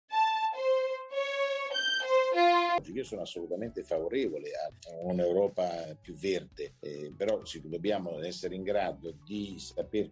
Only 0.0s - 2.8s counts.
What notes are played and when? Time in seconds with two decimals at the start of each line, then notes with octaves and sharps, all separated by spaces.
0.12 A5
0.56 C5
1.14 C#5
1.74 G6
2.04 C5
2.35 F4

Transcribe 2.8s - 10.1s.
io sono assolutamente favorevole a un'Europa più verde, eh, però sì, dobbiamo essere in grado di saper